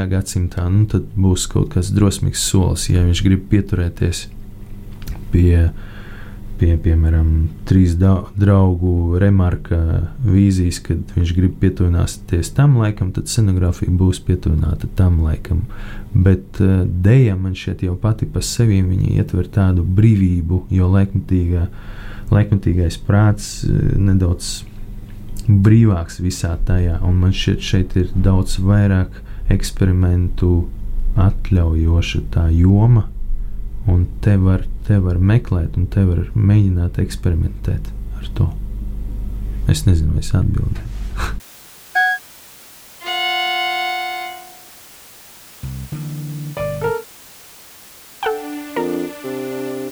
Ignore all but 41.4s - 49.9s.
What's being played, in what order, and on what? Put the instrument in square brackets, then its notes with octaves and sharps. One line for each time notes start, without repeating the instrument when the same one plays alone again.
[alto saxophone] F#5 [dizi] G#6
[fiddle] F4 F#5
[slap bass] C2
D3 E3 A#3
[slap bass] G1 B2 [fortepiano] D5
[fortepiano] A4 A#4
[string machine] D4 [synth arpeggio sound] A4 F#5 G5
[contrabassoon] F2 [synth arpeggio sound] A#4
[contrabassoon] C3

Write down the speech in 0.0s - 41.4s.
gadsimtā, nu, tad būs kaut kas drosmīgs solis. Ja viņš grib pieturēties pie, pie piemēram, trīs draugu remarka vīzijas, kad viņš grib pietuvināties tam laikam, tad scenogrāfija būs pietuvināta tam laikam. Bet uh, dēļa man šeit jau pati par sevi ietver tādu brīvību, jo laikmatīgā laikmatīgais prāts eh, nedaudz brīvāks visā tajā, un man šķiet, šeit ir daudz vairāk eksperimentu atļaujoša tā joma, un te var, te var meklēt, un te var mēģināt eksperimentēt ar to. Es nezinu, vai es atbildēju.